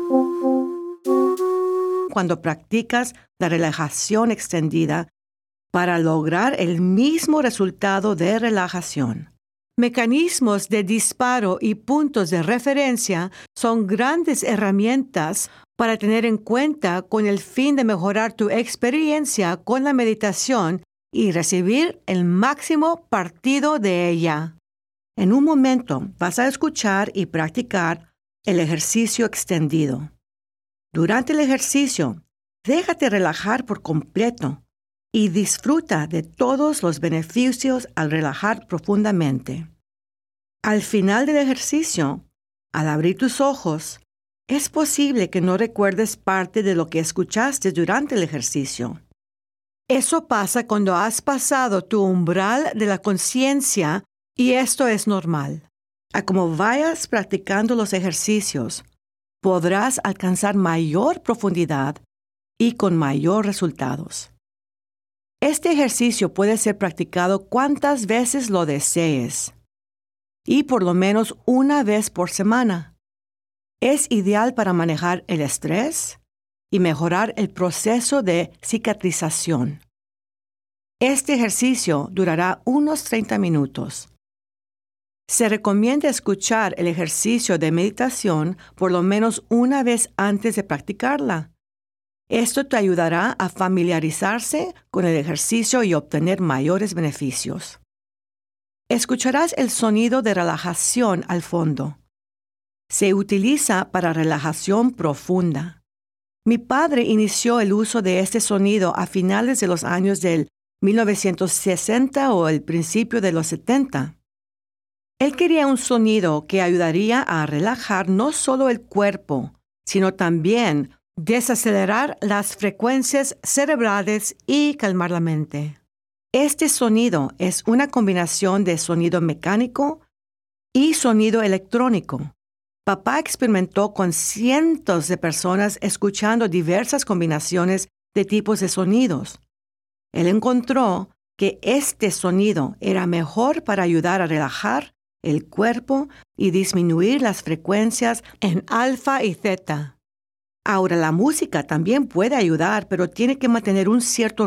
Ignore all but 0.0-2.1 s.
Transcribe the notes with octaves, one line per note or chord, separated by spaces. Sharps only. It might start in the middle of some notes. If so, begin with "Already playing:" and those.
Already playing: F4
C4
C4
C4 F#4
F#4